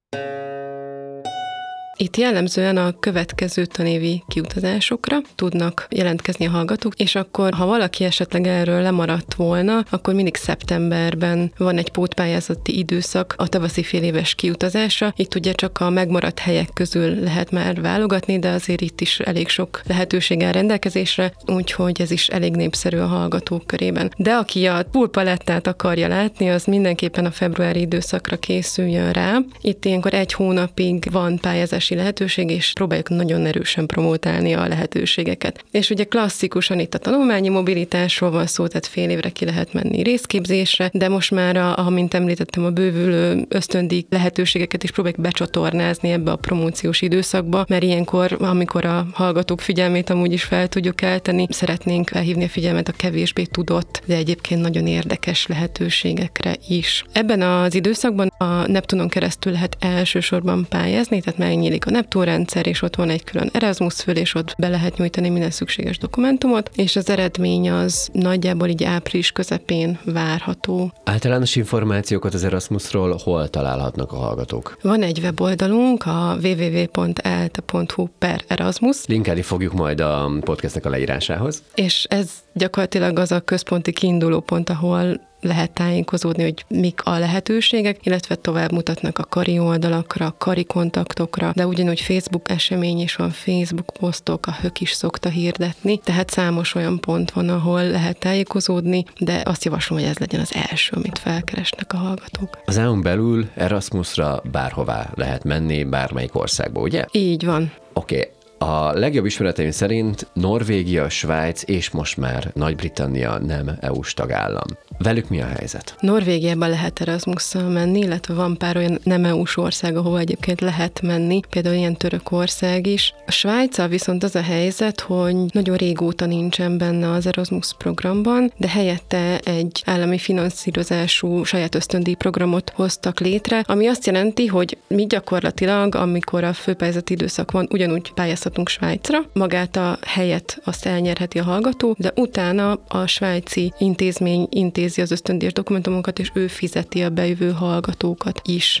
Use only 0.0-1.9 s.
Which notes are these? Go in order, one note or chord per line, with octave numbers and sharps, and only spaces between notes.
C#3
F#5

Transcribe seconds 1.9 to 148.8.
Itt jellemzően a következő tanévi kiutazásokra tudnak jelentkezni a hallgatók, és akkor, ha valaki esetleg erről lemaradt volna, akkor mindig szeptemberben van egy pótpályázat közötti időszak a tavaszi féléves kiutazásra. Itt ugye csak a megmaradt helyek közül lehet már válogatni, de azért itt is elég sok lehetőség áll rendelkezésre, úgyhogy ez is elég népszerű a hallgatók körében. De aki a pulpalettát akarja látni, az mindenképpen a februári időszakra készüljön rá. Itt ilyenkor egy hónapig van pályázási lehetőség, és próbáljuk nagyon erősen promotálni a lehetőségeket. És ugye klasszikusan itt a tanulmányi mobilitásról van szó, tehát fél évre ki lehet menni részképzésre, de most már, a, amint említett, említettem, a bővülő ösztöndi lehetőségeket is próbáljuk becsatornázni ebbe a promóciós időszakba, mert ilyenkor, amikor a hallgatók figyelmét amúgy is fel tudjuk eltenni, szeretnénk felhívni a figyelmet a kevésbé tudott, de egyébként nagyon érdekes lehetőségekre is. Ebben az időszakban a Neptunon keresztül lehet elsősorban pályázni, tehát megnyílik a Neptun rendszer, és ott van egy külön Erasmus föl, és ott be lehet nyújtani minden szükséges dokumentumot, és az eredmény az nagyjából így április közepén várható. Általános információkat az az Erasmusról hol találhatnak a hallgatók? Van egy weboldalunk, a www.elte.hu per Erasmus. Linkelni fogjuk majd a podcastnek a leírásához. És ez gyakorlatilag az a központi kiinduló pont, ahol lehet tájékozódni, hogy mik a lehetőségek, illetve tovább mutatnak a kari oldalakra, a kari kontaktokra, de ugyanúgy Facebook esemény is van, Facebook posztok, a hök is szokta hirdetni, tehát számos olyan pont van, ahol lehet tájékozódni, de azt javaslom, hogy ez legyen az első, amit felkeresnek a hallgatók. Az EU-n belül Erasmusra bárhová lehet menni, bármelyik országba, ugye? Így van. Oké, okay A legjobb ismereteim szerint Norvégia, Svájc és most már Nagy-Britannia nem EU-s tagállam. Velük mi a helyzet? Norvégiában lehet erasmus menni, illetve van pár olyan nem EU-s ország, ahol egyébként lehet menni, például ilyen Törökország is. A Svájca viszont az a helyzet, hogy nagyon régóta nincsen benne az Erasmus programban, de helyette egy állami finanszírozású saját ösztöndíj programot hoztak létre, ami azt jelenti, hogy mi gyakorlatilag, amikor a főpályázati időszak van, ugyanúgy pályázhatunk Svájcra, magát a helyet azt elnyerheti a hallgató, de utána a svájci intézmény intézi az ösztöndíjas dokumentumokat, és ő fizeti a bejövő hallgatókat is.